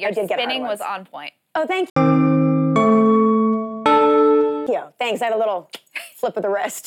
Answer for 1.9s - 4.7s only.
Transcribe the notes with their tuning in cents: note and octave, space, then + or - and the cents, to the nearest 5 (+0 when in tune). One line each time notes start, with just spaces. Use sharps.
D#3 +15 C4 +25 D6 +15
A3 +0 C#6 +20
D4 +15 A4 +0